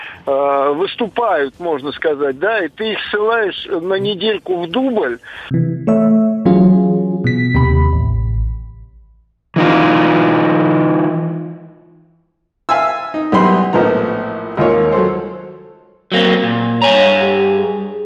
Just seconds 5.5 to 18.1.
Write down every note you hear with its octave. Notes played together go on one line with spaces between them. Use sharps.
C3 E3
A3 C#5 E5
E3 F#3 C#4 F4 G#4
B2 B6
D#2 C3 G4 B5
A1
E3 D#4 F4
E5 F5 G#5 A5 E6
D#4
B1 F#2 E3 G3 B5 C6
A#1 A2 F3 B3 A#5
G#1 D#2 A#3 F4 C#5
F#3 A4 C5
F#3 A#3 C4
A#2
G2 C#5 G#5 A#5
G4
G#4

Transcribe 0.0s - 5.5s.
э, выступает покупают, можно сказать, да, и ты их ссылаешь на недельку в дубль,